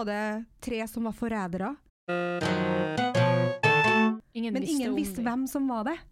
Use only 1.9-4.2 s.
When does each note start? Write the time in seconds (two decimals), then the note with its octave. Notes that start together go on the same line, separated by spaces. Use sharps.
2.09 F3
2.41 F#2 D#3 F3 F#3
2.97 B3 F#5
3.15 B2 F3 C#5
3.63 D3 D#3 A4 A5
3.84 A3 F#4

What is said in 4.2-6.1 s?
Men visste ingen visste hvem som var det.